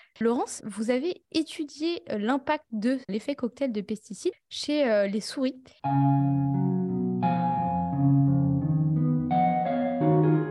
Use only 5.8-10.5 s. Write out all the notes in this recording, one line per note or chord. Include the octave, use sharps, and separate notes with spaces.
C#3 F5 G#5
F2
F#3
B2
F3 F5 G#5
F2
C#3
F2
D#3
B3
F3 D#5 F#5
B3 C#5 F5
D#3 D#4 F#4
F4 G#4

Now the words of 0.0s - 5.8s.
Laurence, vous avez étudié l'impact de l'effet cocktail de pesticides chez les souris